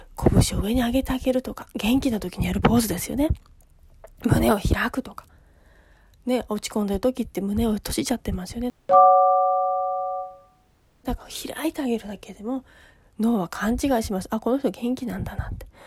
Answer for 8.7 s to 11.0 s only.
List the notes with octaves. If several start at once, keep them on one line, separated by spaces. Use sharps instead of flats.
C#5 F#5 D6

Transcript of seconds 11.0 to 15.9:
だから開いてあげるだけでも、脳は勘違いします。あ、この人元気なんだなって。